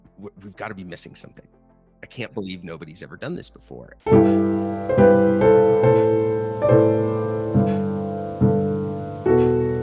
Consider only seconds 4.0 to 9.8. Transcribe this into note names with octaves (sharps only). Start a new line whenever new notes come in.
A4
G2 E3 E4 G4
C5
G2 E3 G4 B4
A4 C5
A2 E3 A4 C5
D5
A2 E3 A4 C5
G2 D3
G2 D3
E2 B2 F#4 A4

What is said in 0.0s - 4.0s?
we've got to be missing something. I can't believe nobody's ever done this before.